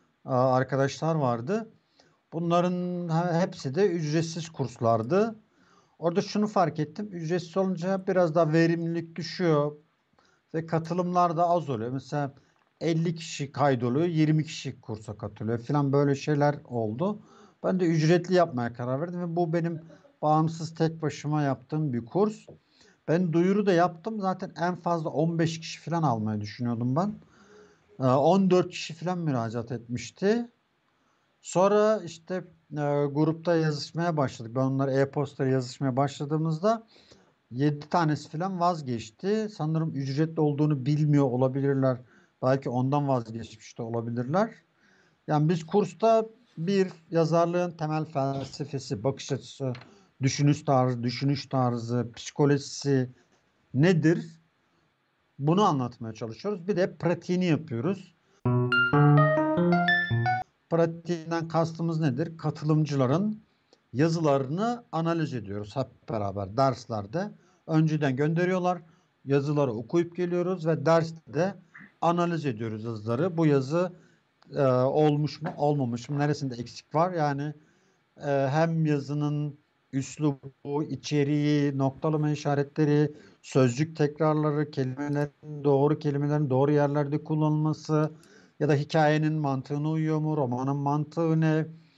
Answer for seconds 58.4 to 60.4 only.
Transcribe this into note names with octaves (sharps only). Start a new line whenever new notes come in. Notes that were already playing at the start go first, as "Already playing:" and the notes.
B2
F6
D3
D#5
D#4
F3
F5
A6
A#2
F#5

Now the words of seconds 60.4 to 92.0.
Pratiğinden kastımız nedir? Katılımcıların yazılarını analiz ediyoruz hep beraber derslerde. Önceden gönderiyorlar. Yazıları okuyup geliyoruz ve derste de analiz ediyoruz yazıları. Bu yazı e, olmuş mu, olmamış mı, neresinde eksik var? Yani e, hem yazının üslubu, içeriği, noktalama işaretleri, sözcük tekrarları, kelimelerin doğru kelimelerin doğru yerlerde kullanılması ya da hikayenin mantığına uyuyor mu, romanın mantığı ne,